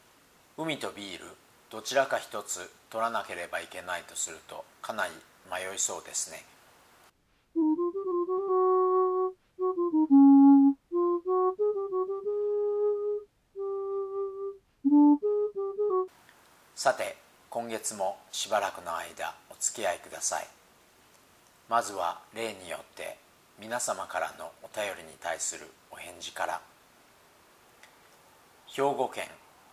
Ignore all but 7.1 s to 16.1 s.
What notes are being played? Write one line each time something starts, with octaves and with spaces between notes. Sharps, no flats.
E4
D#4
F4
G4
F#4
F4
F#4
G4
F#4
F#4
F4
D#4
C#4
F4
F#4
G#4
G4
F#4
G4
G#4
G4
C#4
D4
G#4
G4
G#4
F#4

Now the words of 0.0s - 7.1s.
海とビールどちらか一つ取らなければいけないとするとかなり迷いそうですね。